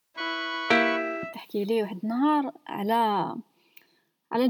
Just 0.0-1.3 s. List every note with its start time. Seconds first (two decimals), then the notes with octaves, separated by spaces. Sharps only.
0.17 E4 B4 C#6
0.70 A#3 E4 G4 E5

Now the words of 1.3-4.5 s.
تحكي لي واحد النهار على على